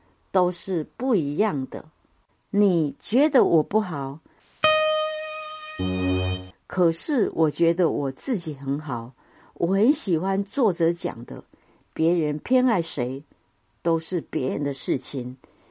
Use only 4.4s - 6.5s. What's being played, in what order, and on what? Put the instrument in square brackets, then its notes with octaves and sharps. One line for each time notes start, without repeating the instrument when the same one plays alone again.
[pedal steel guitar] D#5
[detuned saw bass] F#2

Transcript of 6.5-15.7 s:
可是我觉得我自己很好。我很喜欢作者讲的，别人偏爱谁都是别人的事情，